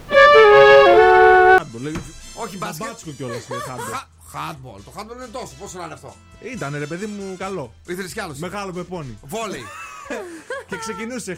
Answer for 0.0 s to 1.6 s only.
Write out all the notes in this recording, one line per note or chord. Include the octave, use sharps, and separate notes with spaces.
C#5 D5
A4
G#4
C#5
F4
F#4 A4